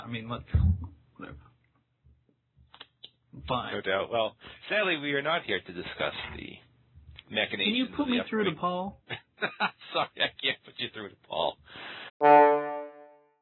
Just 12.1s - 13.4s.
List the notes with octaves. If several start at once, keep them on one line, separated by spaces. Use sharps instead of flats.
D3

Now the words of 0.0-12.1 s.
I mean, let's. Whatever. Fine. No doubt. Well, sadly, we are not here to discuss the machinations. Can you put me through to Paul? sorry, I can't put you through to Paul.